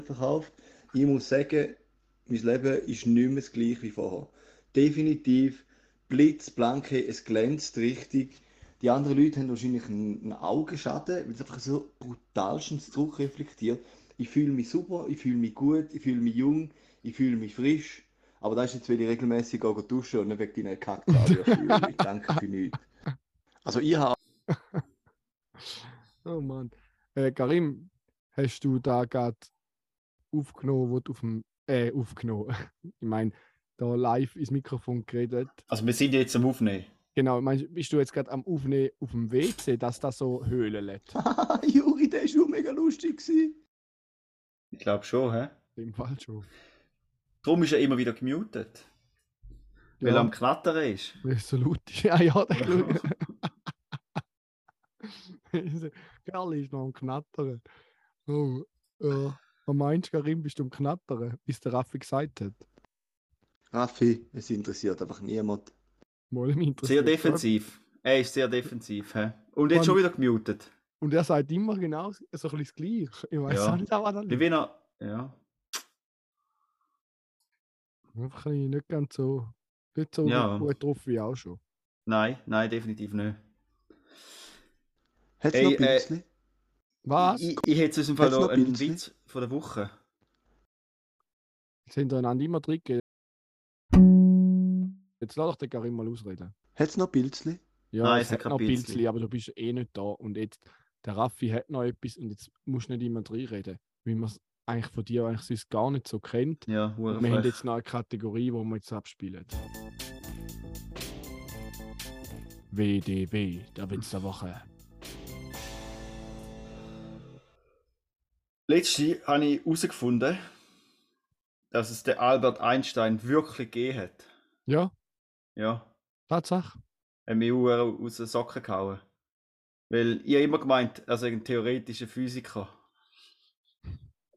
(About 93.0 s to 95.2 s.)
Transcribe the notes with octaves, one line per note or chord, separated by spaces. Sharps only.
F#3 D4